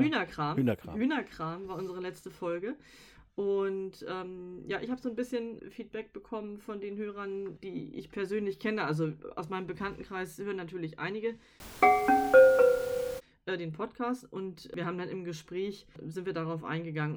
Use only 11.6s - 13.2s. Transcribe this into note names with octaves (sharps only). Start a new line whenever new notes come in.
G#4 F#5
C#4
C5
B4